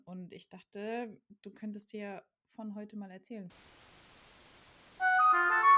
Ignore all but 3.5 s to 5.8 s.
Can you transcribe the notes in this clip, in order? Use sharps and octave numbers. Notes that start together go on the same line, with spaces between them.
F#5
D#6
F4
A4
C#6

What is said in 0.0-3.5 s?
Und ich dachte, du könntest dir von heute mal erzählen,